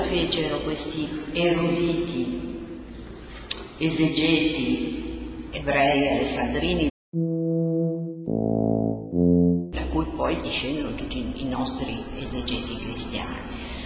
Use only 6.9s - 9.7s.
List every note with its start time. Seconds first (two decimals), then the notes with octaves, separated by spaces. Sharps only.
7.15 E3
8.27 A1
9.12 F2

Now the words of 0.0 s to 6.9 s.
fecero questi eruditi, esegeti ebrei alessandrini,